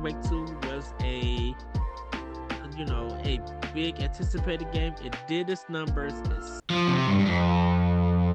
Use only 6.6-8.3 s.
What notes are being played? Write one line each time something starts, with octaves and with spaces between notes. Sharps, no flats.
F3
C3
G2
G2
F2